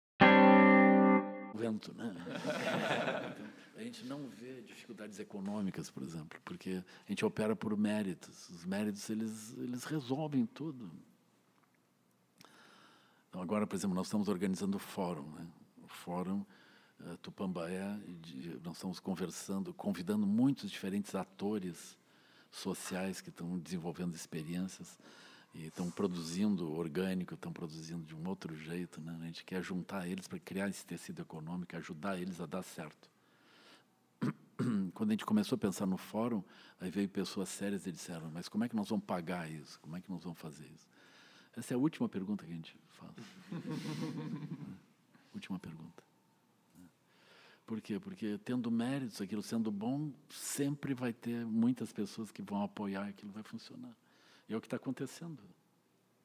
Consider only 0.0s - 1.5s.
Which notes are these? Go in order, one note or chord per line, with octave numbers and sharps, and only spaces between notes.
G3 C4 D4 C#5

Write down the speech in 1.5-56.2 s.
vento. Né? Então, a gente não vê dificuldades econômicas, por exemplo, porque a gente opera por méritos. Os méritos, eles, eles resolvem tudo. Então agora, por exemplo, nós estamos organizando o fórum. Né? O fórum uh, Tupambaé, de, nós estamos conversando, convidando muitos diferentes atores sociais que estão desenvolvendo experiências e estão produzindo orgânico, estão produzindo de um outro jeito. Né? A gente quer juntar eles para criar esse tecido econômico, ajudar eles a dar certo. Quando a gente começou a pensar no fórum, aí veio pessoas sérias e disseram: Mas como é que nós vamos pagar isso? Como é que nós vamos fazer isso? Essa é a última pergunta que a gente faz. última pergunta. Por quê? Porque tendo méritos, aquilo sendo bom, sempre vai ter muitas pessoas que vão apoiar e aquilo vai funcionar. E é o que está acontecendo.